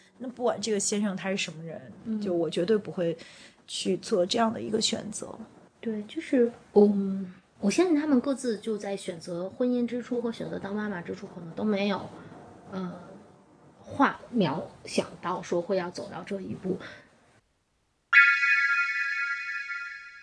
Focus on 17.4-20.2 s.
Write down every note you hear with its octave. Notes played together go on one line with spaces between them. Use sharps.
F6 G#6 A6 B6 C#7 D#7